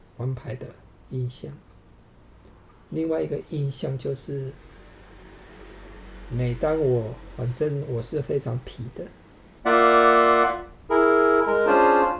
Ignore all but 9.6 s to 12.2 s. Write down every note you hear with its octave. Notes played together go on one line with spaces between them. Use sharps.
A#3 F4 D5 E5 F#5
E4 G#4 A#4
G#3 A#4
C#4 D4 F4 G#4 C5